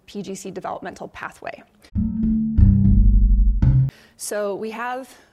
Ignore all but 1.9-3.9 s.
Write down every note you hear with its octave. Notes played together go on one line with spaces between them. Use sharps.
F#3 A3
D3
G2 C3
D1 G1
C3